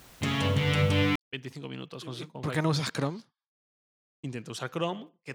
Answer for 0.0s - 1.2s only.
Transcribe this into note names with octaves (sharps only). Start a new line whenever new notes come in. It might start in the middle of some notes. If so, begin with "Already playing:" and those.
C#3 A3
G2
G2 D3
G2
G2 D3